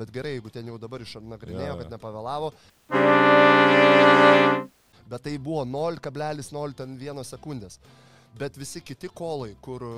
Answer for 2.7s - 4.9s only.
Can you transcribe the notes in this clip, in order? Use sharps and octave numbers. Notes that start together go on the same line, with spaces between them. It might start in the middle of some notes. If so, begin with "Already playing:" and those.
C#3 G3 C4 D4